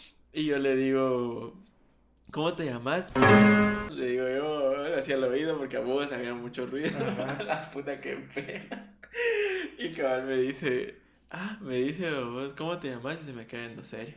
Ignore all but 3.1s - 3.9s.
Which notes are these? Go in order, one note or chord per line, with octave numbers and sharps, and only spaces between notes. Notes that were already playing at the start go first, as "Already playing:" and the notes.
C3
A2
G#3